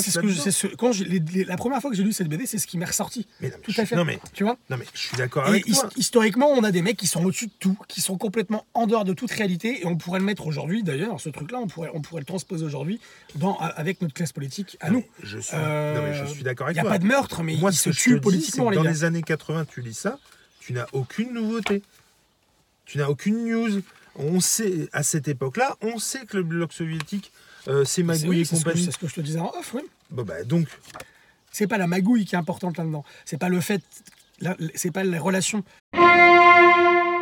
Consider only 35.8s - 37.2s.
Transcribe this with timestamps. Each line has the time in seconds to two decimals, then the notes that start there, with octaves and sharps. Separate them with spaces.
35.97 F4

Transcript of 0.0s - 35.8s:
c'est ce que je- ce, quand je- les- les- la première fois que j'ai lu cette BD, c'est ce qui m'est ressorti. Mais non, mais Tout je- à fait. Non mais, Tu vois non mais je suis d'accord avec his- toi. historiquement, on a des mecs qui sont au-dessus de tout, qui sont complètement en dehors de toute réalité, et on pourrait le mettre aujourd'hui, d'ailleurs, ce truc-là, on pourrait, on pourrait le transposer aujourd'hui dans- avec notre classe politique à Non, nous. Je suis, Euh, non mais je suis d'accord Il avec n'y a toi. pas de meurtre, mais Moi, ils se tuent politiquement, les dans gars. les années 80, tu lis ça, tu n'as aucune nouveauté. Tu n'as aucune news. On sait, à cette époque-là, on sait que le bloc soviétique, euh, c'est magouille oui, et c'est ce, que je- compagnie. c'est ce que je te disais en off, oui. Bon, bah, donc, C'est pas la magouille qui est importante là-dedans. C'est pas le fait. C'est pas les relations